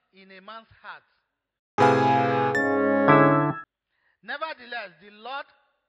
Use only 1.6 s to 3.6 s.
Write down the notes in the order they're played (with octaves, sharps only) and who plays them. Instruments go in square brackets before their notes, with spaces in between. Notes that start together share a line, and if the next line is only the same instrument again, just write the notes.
[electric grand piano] A2 C3 G#5 [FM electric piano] G#4 B4 F5
[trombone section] G#2 G#3 C#4 [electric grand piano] A6
[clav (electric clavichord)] D3 E4 [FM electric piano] E6 G#6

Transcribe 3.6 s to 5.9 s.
Nevertheless, the Lord,